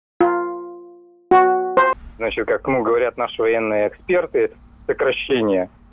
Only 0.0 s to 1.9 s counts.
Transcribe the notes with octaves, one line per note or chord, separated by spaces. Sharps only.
F4
F#4
C5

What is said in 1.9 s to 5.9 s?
значит, как ну, говорят наши военные эксперты, сокращения.